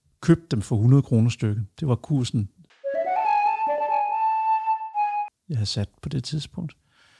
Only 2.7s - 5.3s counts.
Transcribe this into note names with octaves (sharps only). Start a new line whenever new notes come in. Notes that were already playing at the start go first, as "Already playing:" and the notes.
C#5
E5
F#5
A5
G#5
G#5
A5
D5
A5
G#5
A5
G#5